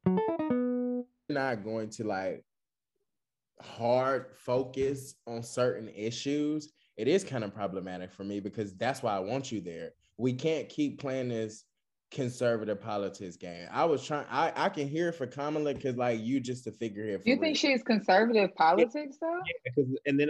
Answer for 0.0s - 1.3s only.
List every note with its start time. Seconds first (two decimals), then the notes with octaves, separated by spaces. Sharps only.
0.06 F#3
0.17 A4
0.28 E4
0.39 D#4
0.50 B3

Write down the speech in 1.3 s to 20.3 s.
not going to like hard focus on certain issues, it is kind of problematic for me because that's why I want you there. We can't keep playing this conservative politics game. I was trying. I I can hear it for Kamala because like you just a figurehead. You think she's conservative politics though? Yeah, because and then